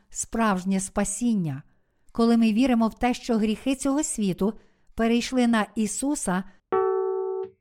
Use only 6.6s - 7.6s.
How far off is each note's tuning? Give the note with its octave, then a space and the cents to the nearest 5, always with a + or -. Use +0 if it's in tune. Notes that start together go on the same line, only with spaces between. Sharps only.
F#4 +45 A4 +0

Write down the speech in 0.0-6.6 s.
справжнє спасіння. Коли ми віримо в те, що гріхи цього світу перейшли на Ісуса